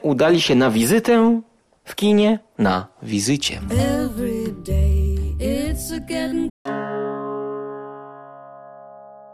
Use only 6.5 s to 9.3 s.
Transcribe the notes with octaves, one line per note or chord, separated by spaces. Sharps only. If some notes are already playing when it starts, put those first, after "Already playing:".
C#3 G#3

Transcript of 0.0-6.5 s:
udali się na wizytę w kinie na wizycie. Every day it's a getting